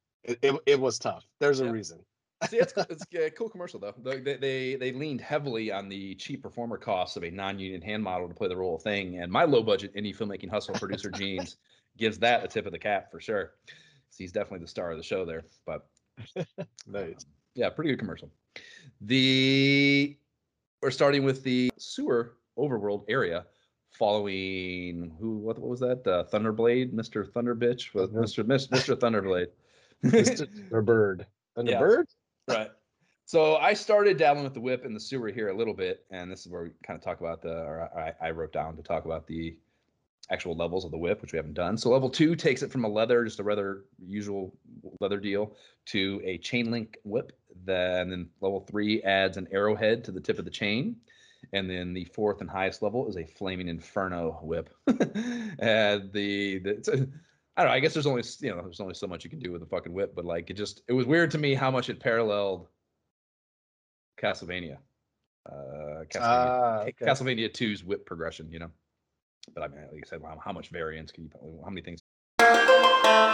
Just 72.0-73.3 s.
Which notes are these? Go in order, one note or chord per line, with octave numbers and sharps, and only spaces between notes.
A#3
G4
C5
C6
A3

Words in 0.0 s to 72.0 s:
it, it, it was tough. There's a Yeah. reason. See, it's, it's a cool commercial though. They, they- they leaned heavily on the cheap performer costs of a non-union hand model to play the role of thing, and my low-budget indie filmmaking hustle producer Jeans gives that a tip of the cap for sure. So he's definitely the star of the show there. But Nice. um, yeah, pretty good commercial. The we're starting with the sewer overworld area, following who? What, what was that? Uh, Thunderblade, Mister Thunderbitch, was Thunder- Mister Mister Thunderblade. Mr. Bird. And Yeah. right. So I started dabbling with the whip in the sewer here a little bit, and this is where we kind of talk about the, or I, I wrote down to talk about the actual levels of the whip, which we haven't done. So level two takes it from a leather, just a rather usual leather deal, to a chain link whip. Then, then level three adds an arrowhead to the tip of the chain. And then the fourth and highest level is a flaming inferno whip. and the, the I don't know. I guess there's only you know there's only so much you can do with a fucking whip, but like it just it was weird to me how much it paralleled Castlevania. Uh, Castlevania, Ah, okay. Castlevania 2's whip progression, you know. But I mean, like I said, how, how much variance can you, how many things